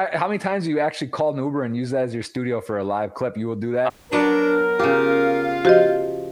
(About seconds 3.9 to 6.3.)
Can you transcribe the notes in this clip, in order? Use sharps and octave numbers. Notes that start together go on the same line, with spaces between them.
F#3 B3 D4 A#4
C#3 F4 G4 F5
F3 F#4 G4 D#5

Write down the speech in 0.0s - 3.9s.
How many times do you actually call an Uber and use that as your studio for a live clip? You will do that.